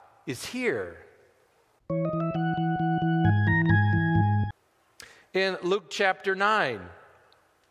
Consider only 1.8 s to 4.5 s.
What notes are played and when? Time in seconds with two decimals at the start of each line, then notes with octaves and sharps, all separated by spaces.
1.90 E3 C#5
2.05 D#5
2.13 E3
2.20 E5
2.34 E3 F#5
2.57 E3
2.80 E3
3.02 E3
3.24 G#2 G#5
3.47 E3 A#5
3.66 A#5
3.69 G#2 G#5
3.93 E3
4.15 G#2